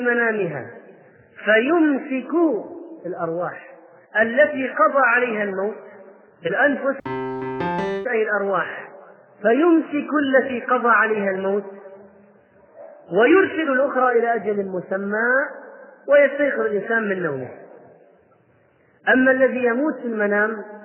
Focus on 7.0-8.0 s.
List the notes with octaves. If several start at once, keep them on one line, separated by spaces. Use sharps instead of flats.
C3
C3
F3
G3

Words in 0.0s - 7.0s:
منامها فيمسك الأرواح التي قضى عليها الموت الأنفس